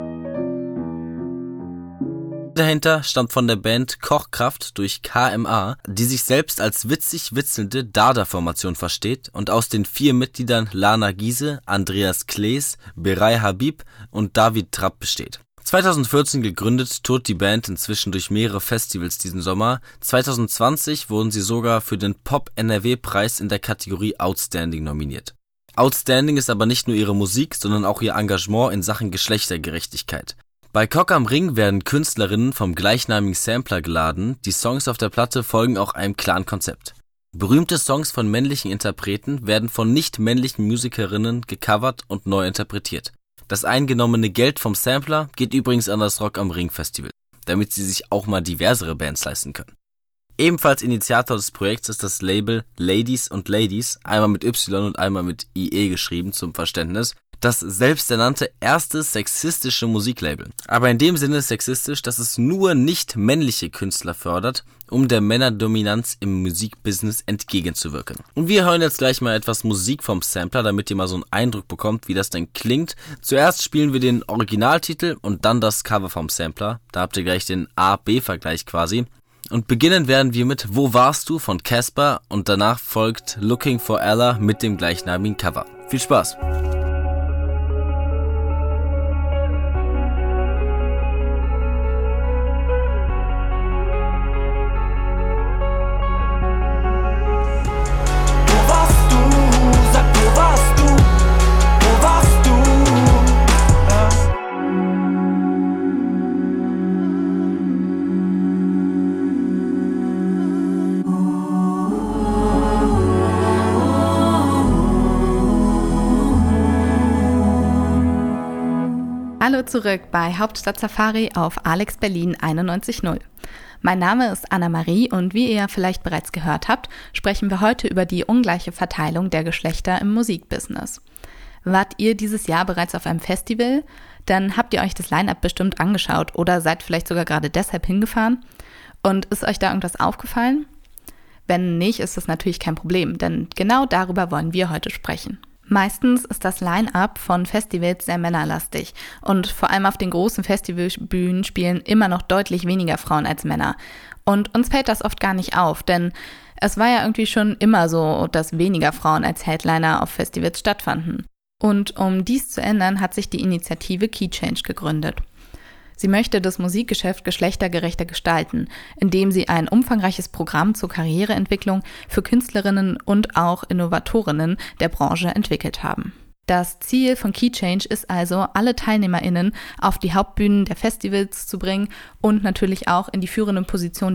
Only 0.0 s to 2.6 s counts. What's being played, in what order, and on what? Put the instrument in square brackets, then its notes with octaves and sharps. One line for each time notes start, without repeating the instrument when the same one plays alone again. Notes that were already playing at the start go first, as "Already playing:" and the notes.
Already playing: [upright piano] E2 D#5
C#5
C3 F3 D5
E2
C3 F3
F2
C#3 E3
D5